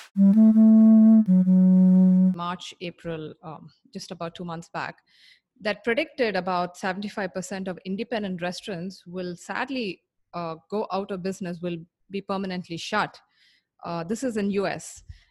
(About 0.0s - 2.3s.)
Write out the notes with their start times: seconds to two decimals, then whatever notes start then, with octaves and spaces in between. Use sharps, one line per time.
0.17 G3
0.35 A3
0.54 A3
1.27 F#3
1.45 F#3